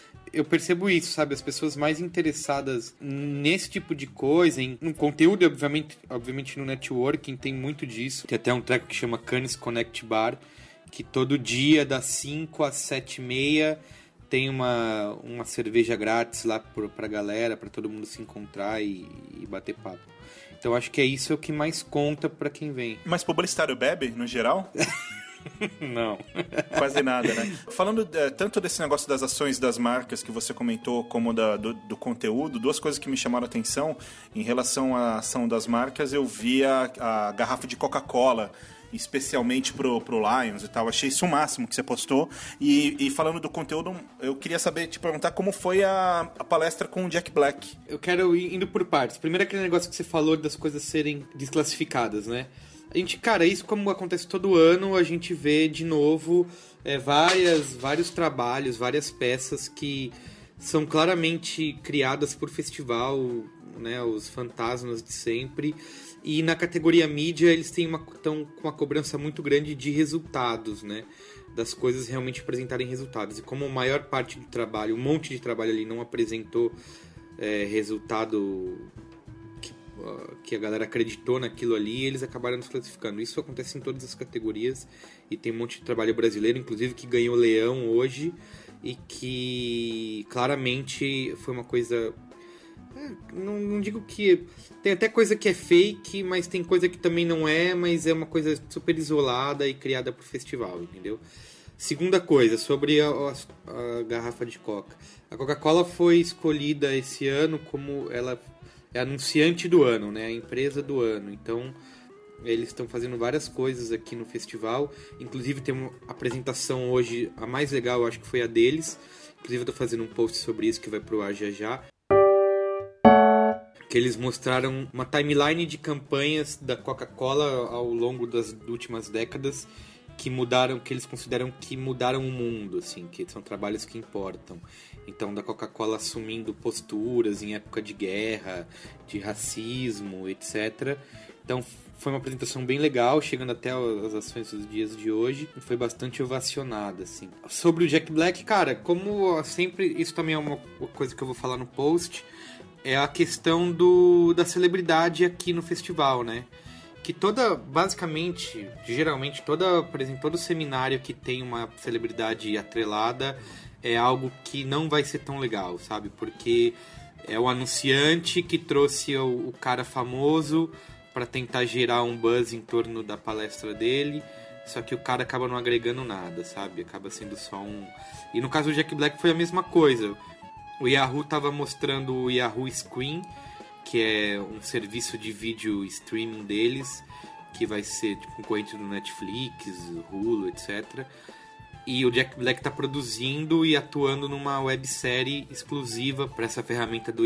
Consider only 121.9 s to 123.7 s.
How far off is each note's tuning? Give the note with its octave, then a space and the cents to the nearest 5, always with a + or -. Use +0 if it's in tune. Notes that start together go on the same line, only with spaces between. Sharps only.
G4 +0 D5 -5
A3 -15 C#5 +20 F#5 +0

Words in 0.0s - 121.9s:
Eu percebo isso, sabe? As pessoas mais interessadas nesse tipo de coisa, em, no conteúdo, obviamente, obviamente no networking, tem muito disso. Tem até um treco que chama Canis Connect Bar, que todo dia das 5 às 7 e meia tem uma, uma cerveja grátis lá pro, pra galera, para todo mundo se encontrar e, e, bater papo. Então acho que é isso o que mais conta para quem vem. Mas publicitário bebe, no geral? Não. Quase nada, né? Falando é, tanto desse negócio das ações das marcas que você comentou, como da, do, do, conteúdo, duas coisas que me chamaram a atenção em relação à ação das marcas, eu vi a, a garrafa de Coca-Cola especialmente pro, pro Lions e tal. Achei isso o máximo que você postou. E, e falando do conteúdo, eu queria saber, te perguntar como foi a, a palestra com o Jack Black. Eu quero ir indo por partes. Primeiro aquele negócio que você falou das coisas serem desclassificadas, né? A gente, cara, isso como acontece todo ano, a gente vê de novo é, várias, vários trabalhos, várias peças que são claramente criadas por festival, né, os fantasmas de sempre. E na categoria mídia eles têm uma, estão com uma cobrança muito grande de resultados, né? Das coisas realmente apresentarem resultados. E como a maior parte do trabalho, um monte de trabalho ali não apresentou é, resultado que, que, a galera acreditou naquilo ali, eles acabaram desclassificando. Isso acontece em todas as categorias e tem um monte de trabalho brasileiro, inclusive que ganhou Leão hoje e que claramente foi uma coisa não, não, digo que. Tem até coisa que é fake, mas tem coisa que também não é, mas é uma coisa super isolada e criada pro festival, entendeu? Segunda coisa, sobre a, a, a garrafa de Coca. A Coca-Cola foi escolhida esse ano como ela é anunciante do ano, né? A empresa do ano. Então, eles estão fazendo várias coisas aqui no festival. Inclusive tem uma apresentação hoje, a mais legal, acho que foi a deles. Inclusive eu tô fazendo um post sobre isso que vai pro ar já já.